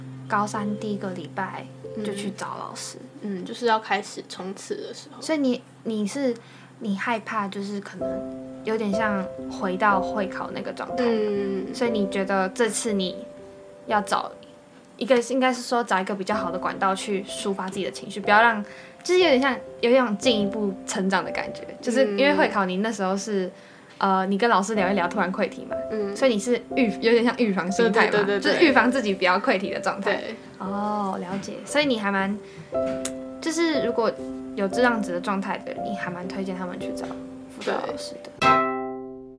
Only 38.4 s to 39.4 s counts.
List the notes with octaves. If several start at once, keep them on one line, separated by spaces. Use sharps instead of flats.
C3 C4 E5